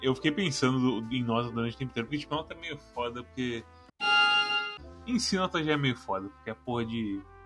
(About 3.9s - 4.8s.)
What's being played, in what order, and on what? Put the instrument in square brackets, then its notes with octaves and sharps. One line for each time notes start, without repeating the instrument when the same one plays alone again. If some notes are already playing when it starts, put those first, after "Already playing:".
[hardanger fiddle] G#4 [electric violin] F6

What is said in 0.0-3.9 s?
Eu fiquei pensando do- em nota durante o tempo inteiro, porque tipo, nota é meio foda, porque.